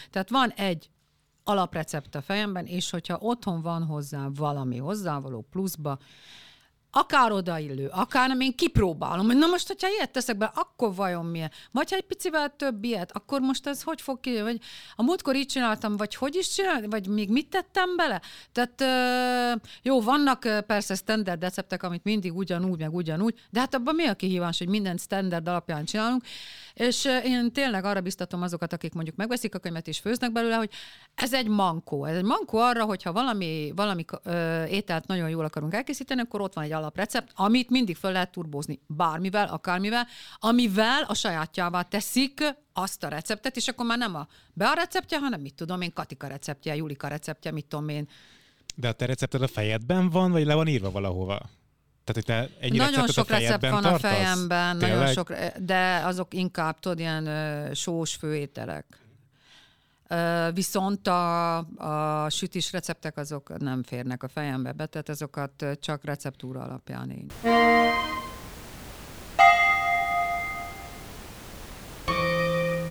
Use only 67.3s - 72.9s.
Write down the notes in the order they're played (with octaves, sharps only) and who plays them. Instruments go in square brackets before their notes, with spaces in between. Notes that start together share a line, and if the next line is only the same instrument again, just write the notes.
[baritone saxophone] A#3 [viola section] D#4 C6
[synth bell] F5 G5 D#6 C7
[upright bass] E3 [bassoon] C5 [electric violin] D#5 D6 [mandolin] C#6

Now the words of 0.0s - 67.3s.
Tehát van egy alaprecept a fejemben, és hogyha otthon van hozzá valami hozzávaló pluszba, akár odaillő, akár nem, én kipróbálom, hogy na most, hogyha ilyet teszek be, akkor vajon milyen? Vagy ha egy picivel több ilyet, akkor most ez hogy fog ki? Vagy a múltkor így csináltam, vagy hogy is csináltam, vagy még mit tettem bele? Tehát jó, vannak persze standard receptek, amit mindig ugyanúgy, meg ugyanúgy, de hát abban mi a kihívás, hogy mindent standard alapján csinálunk, és én tényleg arra biztatom azokat, akik mondjuk megveszik a könyvet és főznek belőle, hogy ez egy mankó. Ez egy mankó arra, hogyha valami, valami ételt nagyon jól akarunk elkészíteni, akkor ott van egy alaprecept, amit mindig fel lehet turbózni bármivel, akármivel, amivel a sajátjává teszik azt a receptet, és akkor már nem a Bea receptje, hanem mit tudom én, Katika receptje, Julika receptje, mit tudom én. De a te recepted a fejedben van, vagy le van írva valahova? Tehát, hogy te ennyi nagyon sok recept van tartasz? a fejemben, Tényleg? nagyon sok, de azok inkább tudod, ilyen sós főételek. Viszont a, a sütis receptek azok nem férnek a fejembe be, tehát azokat csak receptúra alapján én